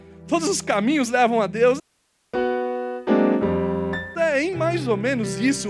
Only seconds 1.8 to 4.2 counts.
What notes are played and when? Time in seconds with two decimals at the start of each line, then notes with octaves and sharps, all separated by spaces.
2.33 B3 F#4
3.07 F#3 G#3 A#3 C4 D4
3.41 F2 G3
3.93 A6